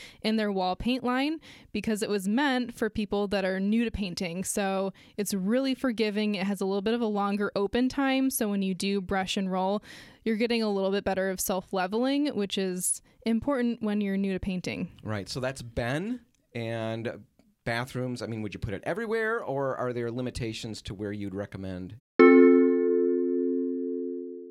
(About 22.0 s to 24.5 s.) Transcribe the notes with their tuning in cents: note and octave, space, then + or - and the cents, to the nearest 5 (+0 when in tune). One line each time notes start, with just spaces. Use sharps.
C4 +20 F4 +35 A4 +0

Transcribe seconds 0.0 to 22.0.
in their wall paint line because it was meant for people that are new to painting. So it's really forgiving. It has a little bit of a longer open time. So when you do brush and roll, you're getting a little bit better of self leveling, which is important when you're new to painting. Right. So that's Ben and bathrooms. I mean, would you put it everywhere, or are there limitations to where you'd recommend